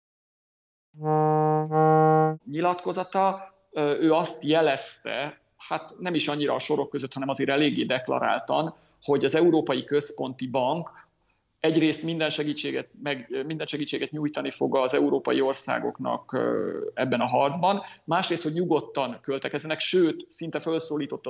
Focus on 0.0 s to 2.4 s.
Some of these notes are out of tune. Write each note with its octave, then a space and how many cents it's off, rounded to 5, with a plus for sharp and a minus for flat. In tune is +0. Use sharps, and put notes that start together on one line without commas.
D#3 -20
D#3 +10